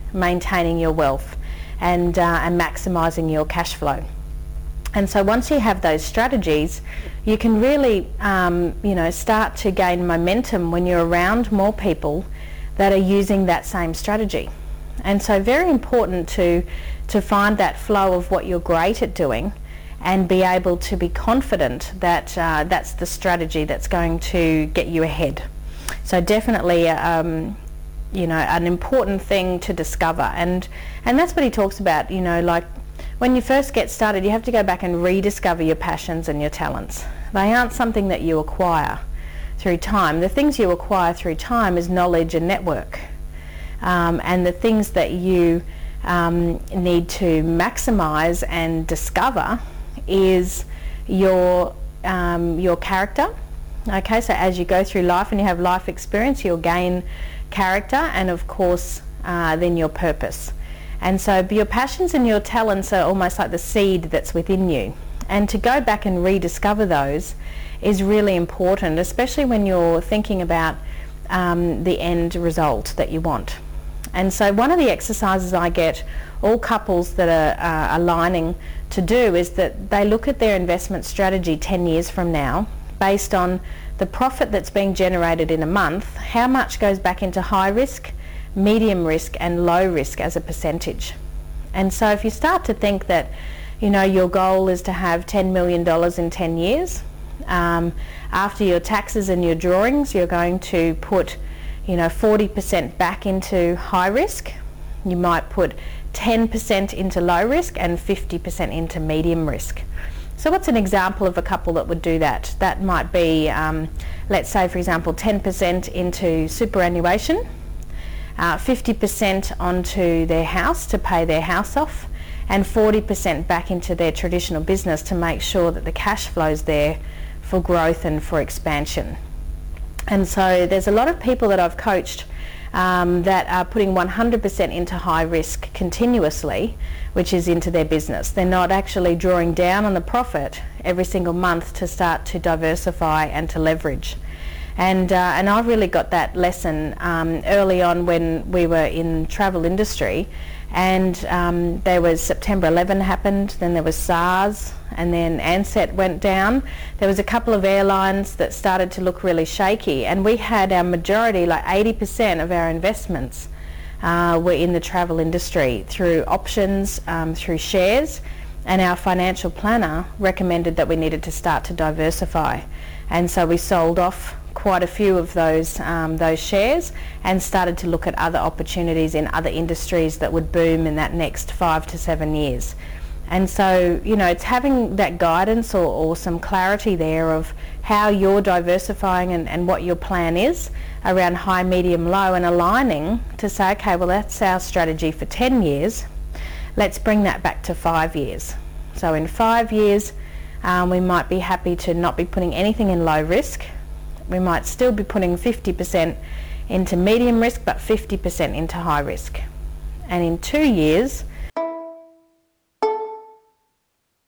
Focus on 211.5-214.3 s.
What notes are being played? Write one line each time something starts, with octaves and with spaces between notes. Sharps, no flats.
E4
A4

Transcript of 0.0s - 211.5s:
maintaining your wealth and, uh, and maximising your cash flow? And so once you have those strategies, you can really, um, you know, start to gain momentum when you're around more people that are using that same strategy. And so very important to, to find that flow of what you're great at doing and be able to be confident that uh, that's the strategy that's going to get you ahead. So definitely, um, you know, an important thing to discover. And, and that's what he talks about, you know, like when you first get started, you have to go back and rediscover your passions and your talents. They aren't something that you acquire through time. The things you acquire through time is knowledge and network. Um, and the things that you um, need to maximize and discover is your um, your character. Okay so as you go through life and you have life experience you'll gain character and of course uh, then your purpose. And so your passions and your talents are almost like the seed that's within you and to go back and rediscover those is really important especially when you're thinking about um, the end result that you want and so one of the exercises I get all couples that are uh, aligning to do is that they look at their investment strategy 10 years from now based on the profit that's being generated in a month, how much goes back into high risk, medium risk and low risk as a percentage. And so if you start to think that, you know, your goal is to have $10 million in 10 years, um, after your taxes and your drawings, you're going to put you know 40% back into high risk. You might put 10% into low risk and 50% into medium risk. So what's an example of a couple that would do that? That might be, um, let's say for example, 10% into superannuation, uh, 50% onto their house to pay their house off, and 40% back into their traditional business to make sure that the cash flows there for growth and for expansion. And so there's a lot of people that I've coached um, that are putting 100% into high risk continuously, which is into their business. They're not actually drawing down on the profit every single month to start to diversify and to leverage. And, uh, and I really got that lesson um, early on when we were in travel industry. And um, there was September 11 happened, then there was SARS and then Ansett went down. There was a couple of airlines that started to look really shaky and we had our majority, like 80% of our investments uh, were in the travel industry through options, um, through shares. And our financial planner recommended that we needed to start to diversify. And so we sold off quite a few of those um, those shares and started to look at other opportunities in other industries that would boom in that next five to seven years. And so, you know, it's having that guidance or, or some clarity there of how you're diversifying and, and what your plan is around high, medium, low and aligning to say, okay, well that's our strategy for 10 years. Let's bring that back to five years. So in five years, um, we might be happy to not be putting anything in low risk we might still be putting 50% into medium risk but 50% into high risk. And in two years,